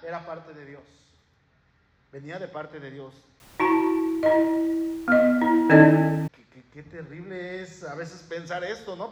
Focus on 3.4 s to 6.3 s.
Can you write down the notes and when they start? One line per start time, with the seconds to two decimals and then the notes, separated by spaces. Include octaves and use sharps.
3.60 E4 F#4 A5
4.23 E4 D#5
5.08 B3 D#5
5.42 E4
5.69 D#3 C#4 D#4 A4 D5 D#5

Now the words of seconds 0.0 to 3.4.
era parte de Dios. Venía de parte de Dios.